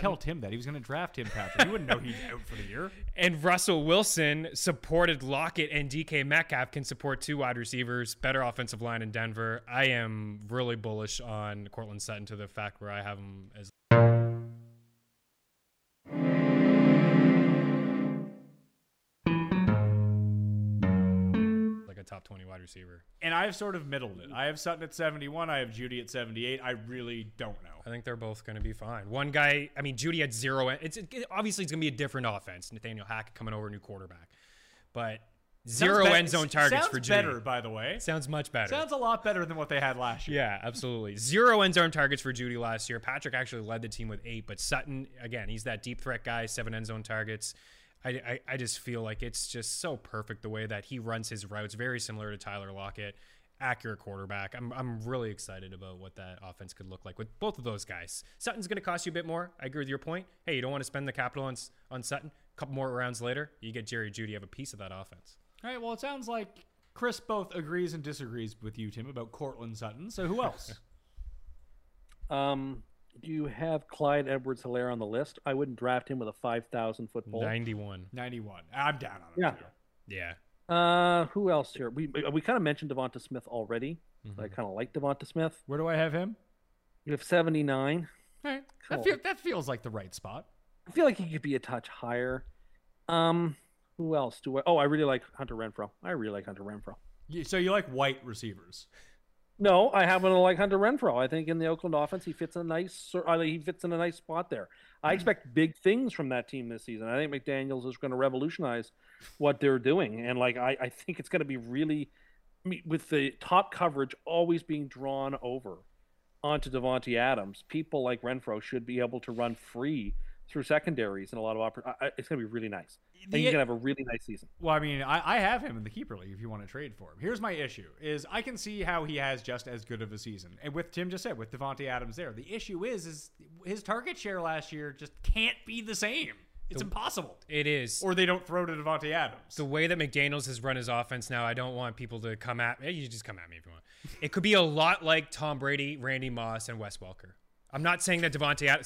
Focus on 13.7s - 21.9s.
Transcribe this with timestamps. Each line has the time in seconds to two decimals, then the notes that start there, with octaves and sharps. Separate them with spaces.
13.91 A#2
16.08 D3 E3 F3 G#3 C4
19.26 E3
19.51 F#3
19.67 G#2
20.82 F#2
21.34 A3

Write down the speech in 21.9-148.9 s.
like a top 20 wide receiver. And I've sort of middled it. I have Sutton at 71. I have Jeudy at 78. I really don't know. I think they're both going to be fine. One guy, I mean, Jeudy had zero. It's it, obviously it's going to be a different offense. Nathaniel Hackett coming over, new quarterback, but Zero end zone targets for Jeudy. better, by the way. Sounds much better. Sounds a lot better than what they had last year. Yeah, absolutely. Zero end zone targets for Jeudy last year. Patrick actually led the team with eight, but Sutton, again, he's that deep threat guy, seven end zone targets. I, I, I just feel like it's just so perfect the way that he runs his routes, very similar to Tyler Lockett. Accurate quarterback. I'm, I'm really excited about what that offense could look like with both of those guys. Sutton's going to cost you a bit more. I agree with your point. Hey, you don't want to spend the capital on, on Sutton. A couple more rounds later, you get Jerry Jeudy, have a piece of that offense. All right. Well, it sounds like Chris both agrees and disagrees with you, Tim, about Courtland Sutton. So who else? Um, do you have Clyde Edwards Helaire on the list? I wouldn't draft him with a 5,000 foot pole. 91. 91. I'm down on him. Yeah. too. Yeah. Uh, who else here? We we kind of mentioned DeVonta Smith already. Mm-hmm. I kind of like DeVonta Smith. Where do I have him? You have 79. All right. Cool. That, feel, that feels like the right spot. I feel like he could be a touch higher. Um, who else do I? Oh, I really like Hunter Renfrow. I really like Hunter Renfrow. You- So you like white receivers? No, I happen to like Hunter Renfrow. I think in the Oakland offense, he fits in a nice. He fits in a nice spot there. I expect big things from that team this season. I think McDaniel's is going to revolutionize what they're doing, and like I, I think it's going to be really, with the top coverage always being drawn over onto Davante Adams. People like Renfrow should be able to run free through secondaries and a lot of oppor- I- I- It's going to be really nice. I think The- he's going to have a really nice season. Well, I mean, I, I have him in the keeper league if you want to trade for him. Here's my issue: is I can see how he has just as good of a season, and with Tim just said with Davante Adams there, the issue is is his target share last year just can't be the same. It's impossible. It is. Or they don't throw to Davante Adams. the way that McDaniels has run his offense now, I don't want people to come at me. You just come at me if you want. It could be a lot like Tom Brady, Randy Moss, and Wes Welker. I'm not saying that Davante Adams.